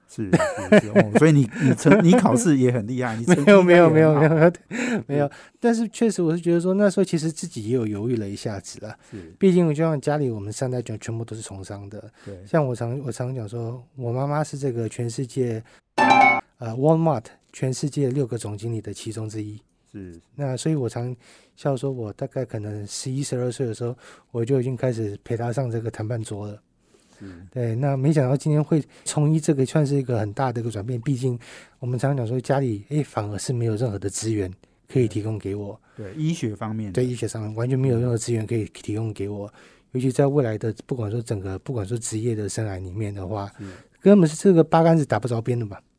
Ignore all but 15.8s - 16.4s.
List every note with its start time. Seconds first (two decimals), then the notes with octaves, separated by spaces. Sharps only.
15.98 A#2 G3 C4 A5
16.10 G5
16.21 F#5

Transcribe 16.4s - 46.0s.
呃 Walmart 全世界六个总经理的其中之一。是那所以我常笑说，我大概可能十一十二岁的时候，我就已经开始陪她上这个谈判桌了。是对，那没想到今天会从医这个算是一个很大的一个转变。毕竟我们常常讲说，家里诶反而是没有任何的资源可以提供给我，对医学方面的在医学上面完全没有任何资源可以提供给我。尤其在未来的不管说整个不管说职业的生涯里面的话，是根本是这个八竿子打不着边的嘛。